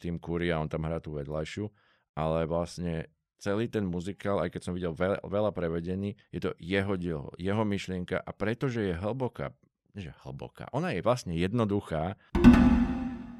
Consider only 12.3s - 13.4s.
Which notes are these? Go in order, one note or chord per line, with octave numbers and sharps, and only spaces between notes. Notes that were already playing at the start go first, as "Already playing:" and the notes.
F4
B3
C4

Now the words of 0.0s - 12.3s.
Tim Curry a on tam hrá tú vedľajšiu, ale vlastne celý ten muzikál, aj keď som videl veľa, veľa prevedení, je to jeho dielo, jeho myšlienka a pretože je hlboká, že hlboká, ona je vlastne jednoduchá,